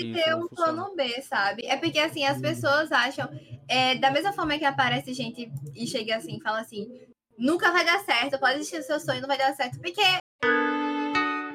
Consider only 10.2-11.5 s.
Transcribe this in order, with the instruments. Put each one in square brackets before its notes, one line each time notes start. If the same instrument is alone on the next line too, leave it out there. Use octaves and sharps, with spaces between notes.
[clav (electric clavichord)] B3 [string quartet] D4 A4 [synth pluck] A#4 F#6 G#6
[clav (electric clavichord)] F#4 [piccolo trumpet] D#6